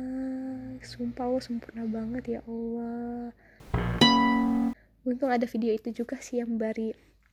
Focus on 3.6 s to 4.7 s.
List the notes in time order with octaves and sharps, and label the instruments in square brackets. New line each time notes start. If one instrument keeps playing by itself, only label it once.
[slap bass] A#1 B2
[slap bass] A#3 C#4 [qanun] B5